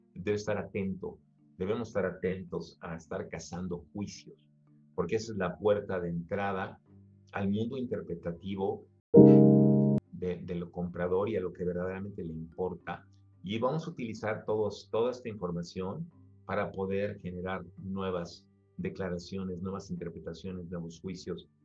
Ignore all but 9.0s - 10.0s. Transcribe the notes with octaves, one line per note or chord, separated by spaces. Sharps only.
C#3 G#3 D#4 G4 A#4